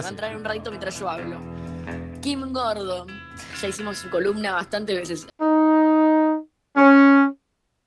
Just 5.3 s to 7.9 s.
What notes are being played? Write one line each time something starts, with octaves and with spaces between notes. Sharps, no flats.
D#4
C#4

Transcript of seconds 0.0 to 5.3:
Va a entrar en un ratito mientras yo hablo. Kim Gordon. Ya hicimos su columna bastantes veces.